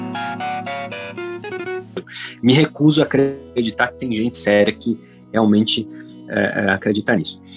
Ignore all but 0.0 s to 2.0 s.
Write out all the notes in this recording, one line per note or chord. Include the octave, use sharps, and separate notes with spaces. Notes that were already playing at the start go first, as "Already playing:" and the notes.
Already playing: A2 F#3 B3
F5 G#5
D5 F#5
C#5 F5
B4 D5
F4
G#4
F#4
F4
F#4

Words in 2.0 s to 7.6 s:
Eu me recuso a acreditar que tem gente séria que realmente é, é acredita nisso.